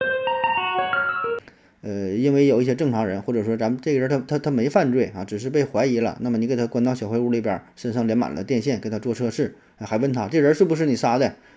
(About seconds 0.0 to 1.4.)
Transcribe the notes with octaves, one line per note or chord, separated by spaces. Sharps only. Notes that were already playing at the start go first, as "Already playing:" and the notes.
C5
A#5
A#5
F#4
C#5
F6
E6
A#4